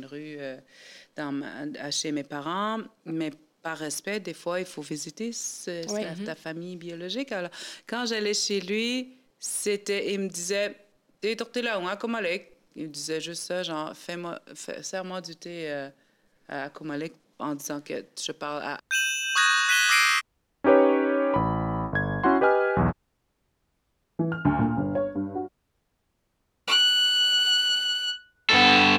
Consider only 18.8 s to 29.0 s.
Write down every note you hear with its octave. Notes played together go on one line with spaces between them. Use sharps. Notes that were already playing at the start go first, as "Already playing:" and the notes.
G6 D#7 E7 F#7
C#6 D#6 F#6 G#6 A#6
F#6 B6 D#7 E7 G7
D6 E6 A#6 C7 D7 D#7
C#4 D#4 G4 B4 C#5
A1 B5
G1 G#6
C#4 E4 F#4 F#5 C6
G4 B4 D#5 G#5 F6
B1 E2
E3
F6
D2
A#2
G1
C#5
G2
F#4
F#6
G2 B3 A4